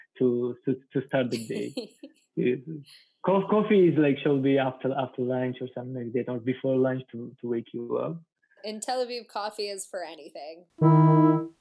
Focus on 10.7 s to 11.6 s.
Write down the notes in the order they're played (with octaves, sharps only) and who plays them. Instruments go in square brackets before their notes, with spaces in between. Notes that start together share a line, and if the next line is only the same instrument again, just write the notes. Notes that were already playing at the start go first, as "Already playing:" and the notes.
[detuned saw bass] D#3 [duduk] E4